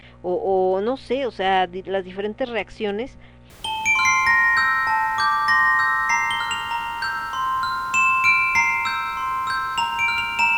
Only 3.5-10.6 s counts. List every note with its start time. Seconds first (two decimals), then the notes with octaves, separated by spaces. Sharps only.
3.64 A5 G7
3.86 D7
3.95 C6 F6
4.05 C7
4.26 A#5 A#6
4.57 E6 G6
4.87 A5
5.18 D6 G6
5.48 C6 A#6
5.79 E6 G6
6.09 A#5 C7
6.31 G7
6.40 F6
6.51 F7
6.71 A#5
7.02 E6 G6
7.33 C6
7.63 F6
7.94 C6 E7
8.24 F6 D7
8.55 A#5 C7
8.85 E6 G6
9.17 C6
9.47 E6 G6
9.78 A#5 F7
9.99 D7
10.08 F6
10.18 F7
10.39 A#5 E7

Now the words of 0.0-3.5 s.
o, o no sé, o sea, di las diferentes reacciones